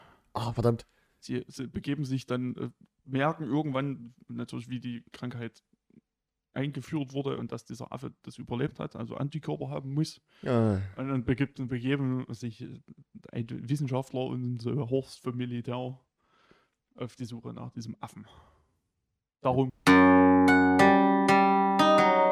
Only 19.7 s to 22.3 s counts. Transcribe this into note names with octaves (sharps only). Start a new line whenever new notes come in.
F#2
F#5
G3
G3
D#4
F#3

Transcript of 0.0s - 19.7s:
Ah, verdammt. Sie, sie begeben sich dann, äh, merken irgendwann natürlich, wie die Krankheit eingeführt wurde und dass dieser Affe das überlebt hat, also Antikörper haben muss. Ja, Und dann begibt, begeben sich äh, ein Wissenschaftler und so Horst vom Militär auf die Suche nach diesem Affen. Darum